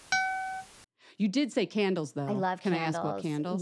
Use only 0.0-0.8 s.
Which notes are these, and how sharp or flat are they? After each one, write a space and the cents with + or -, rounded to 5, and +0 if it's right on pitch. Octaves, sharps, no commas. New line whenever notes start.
F#5 +40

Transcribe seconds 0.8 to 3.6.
You did say candles, though. I love Can candles. I ask what candles?